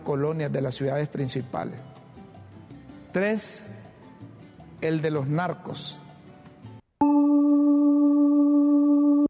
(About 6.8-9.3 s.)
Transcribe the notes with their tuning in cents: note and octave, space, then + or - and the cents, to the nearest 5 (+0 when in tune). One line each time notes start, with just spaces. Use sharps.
D4 -25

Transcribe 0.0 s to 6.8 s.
colonias de las ciudades principales. Tres, el de los narcos,